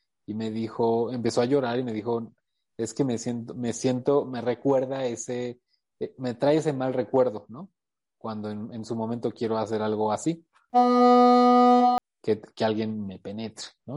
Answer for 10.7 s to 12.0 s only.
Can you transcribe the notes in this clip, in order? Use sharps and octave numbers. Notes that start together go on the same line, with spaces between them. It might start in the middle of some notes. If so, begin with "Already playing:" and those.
B3